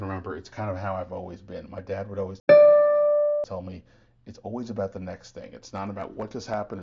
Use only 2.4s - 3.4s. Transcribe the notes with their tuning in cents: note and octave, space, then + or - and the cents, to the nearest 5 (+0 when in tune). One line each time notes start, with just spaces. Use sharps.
D5 +10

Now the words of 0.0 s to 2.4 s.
remember, it's kind of how I've always been. My dad would always